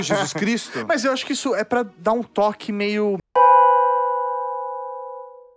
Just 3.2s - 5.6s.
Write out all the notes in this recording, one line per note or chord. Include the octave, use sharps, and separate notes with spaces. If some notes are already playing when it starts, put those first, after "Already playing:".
B4 C5 G#5 B5